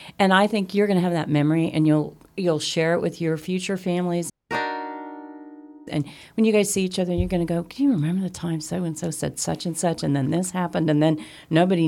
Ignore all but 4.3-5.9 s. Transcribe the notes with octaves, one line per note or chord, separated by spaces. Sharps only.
D4 D#4 F#4 A#4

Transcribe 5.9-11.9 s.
And when you guys see each other, you're going to go, "Can you remember the time so and so said such and such, and then this happened, and then nobody